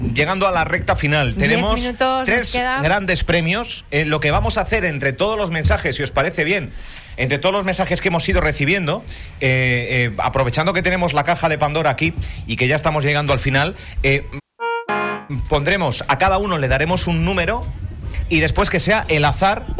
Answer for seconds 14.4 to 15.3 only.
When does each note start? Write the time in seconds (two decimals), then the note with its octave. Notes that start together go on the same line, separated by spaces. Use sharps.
14.61 A#4
14.89 G1 G#3 F4 G#5